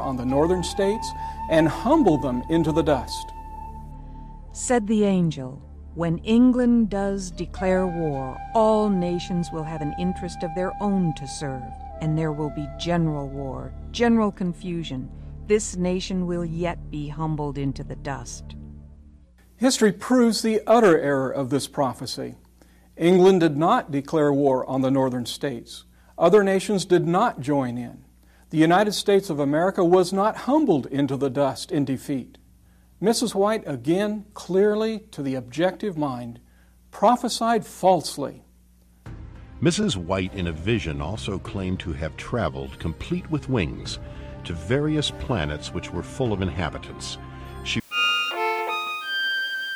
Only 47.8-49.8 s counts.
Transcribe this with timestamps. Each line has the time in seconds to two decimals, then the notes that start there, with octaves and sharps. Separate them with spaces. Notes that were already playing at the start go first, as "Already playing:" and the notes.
47.93 D#6 F6
48.34 F4 A4
48.70 D#6
49.04 G6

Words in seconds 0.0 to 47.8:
on the northern states and humble them into the dust. Said the angel, When England does declare war, all nations will have an interest of their own to serve, and there will be general war, general confusion this nation will yet be humbled into the dust. History proves the utter error of this prophecy. England did not declare war on the northern states. Other nations did not join in. The United States of America was not humbled into the dust in defeat. Mrs. White, again, clearly to the objective mind, prophesied falsely. Mrs. White, in a vision, also claimed to have traveled, complete with wings, to various planets which were full of inhabitants. She